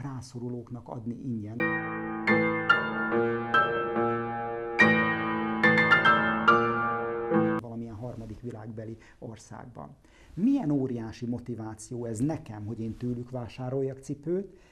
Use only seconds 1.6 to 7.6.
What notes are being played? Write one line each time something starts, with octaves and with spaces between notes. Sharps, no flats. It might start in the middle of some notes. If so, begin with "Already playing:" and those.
Already playing: A2 E3 A#6 D7
A2 E3 A6 C7
F6 A6
A#2
E6 G6
A#2
A2 E3 A#6 D7
A2 E3 A6 C7
A6 C7
F6 A6
E6 G6
A#2 D6 F6
A2 E3